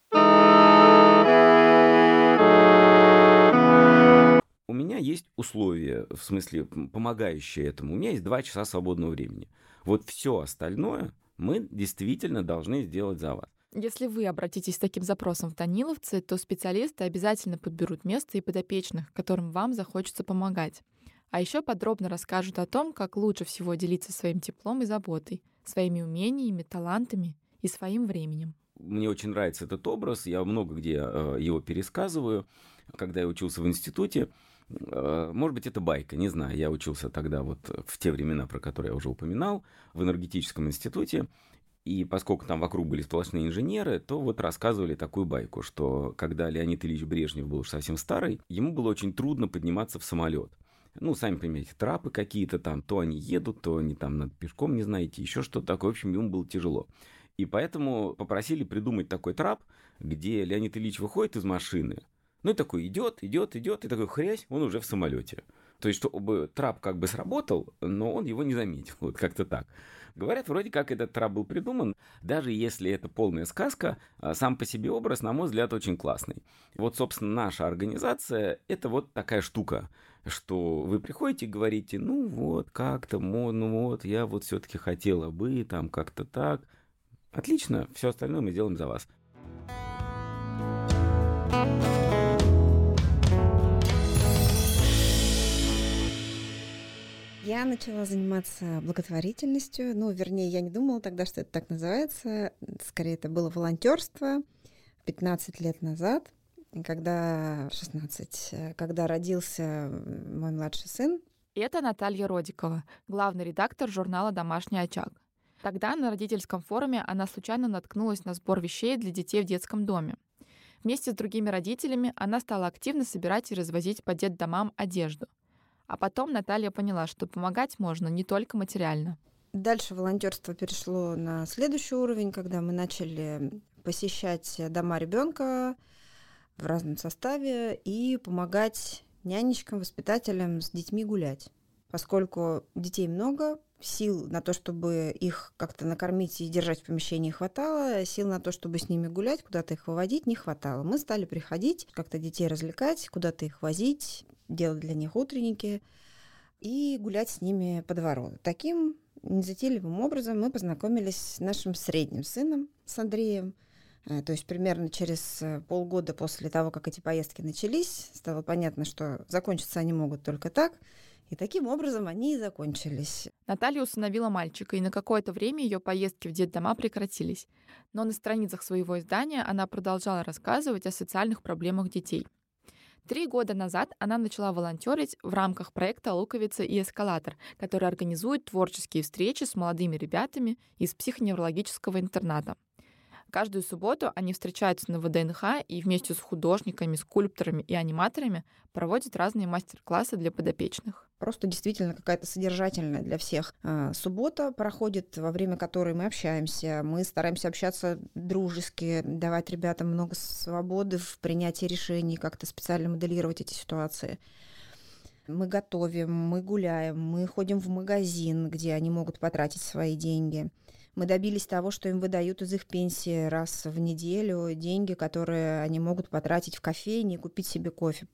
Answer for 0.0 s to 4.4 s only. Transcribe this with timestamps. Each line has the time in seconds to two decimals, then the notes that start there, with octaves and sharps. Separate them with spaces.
0.12 E3 G#3 D#4 A4
1.24 E3 B3 E4 G#4
2.37 A2 F#3 A3 D#4 G#4
3.49 C#3 E3 B3